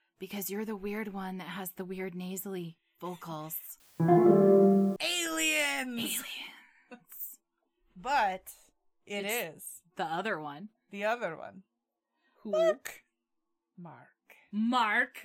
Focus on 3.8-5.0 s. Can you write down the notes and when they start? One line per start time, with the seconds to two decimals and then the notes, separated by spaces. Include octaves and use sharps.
4.00 E3
4.08 F4
4.17 A3
4.26 G3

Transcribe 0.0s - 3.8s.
because you're the weird one that has the weird nasally vocals.